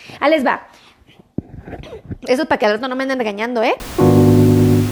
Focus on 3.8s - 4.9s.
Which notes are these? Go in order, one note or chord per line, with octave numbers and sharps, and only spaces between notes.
G#2 D#3 B3 D4 F4 F#4